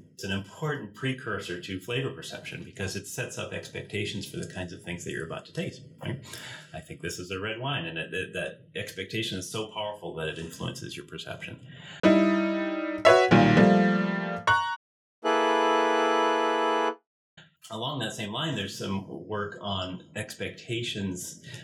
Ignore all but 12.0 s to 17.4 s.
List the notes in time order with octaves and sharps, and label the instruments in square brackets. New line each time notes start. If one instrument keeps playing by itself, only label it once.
[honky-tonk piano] G3 D#4 E4
F#4 B4 C#5 E5
B1 A#2 D#3 G3
F3 G3 A3 A#3
A#5 C#6 F#6
[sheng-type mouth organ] A#3 E4 G#4 A4 B4 F#6